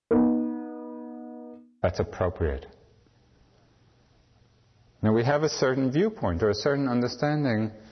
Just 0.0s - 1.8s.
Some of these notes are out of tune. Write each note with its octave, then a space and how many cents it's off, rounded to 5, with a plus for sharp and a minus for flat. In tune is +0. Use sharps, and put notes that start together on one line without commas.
B3 -30 D#4 +0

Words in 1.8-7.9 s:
That's appropriate. Now we have a certain viewpoint or a certain understanding.